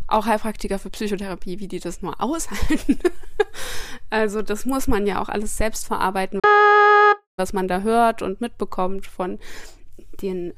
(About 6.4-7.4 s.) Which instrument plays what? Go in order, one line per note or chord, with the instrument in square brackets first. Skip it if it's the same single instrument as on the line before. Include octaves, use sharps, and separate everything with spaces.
[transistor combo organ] G#4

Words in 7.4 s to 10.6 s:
was man da hört und mitbekommt von den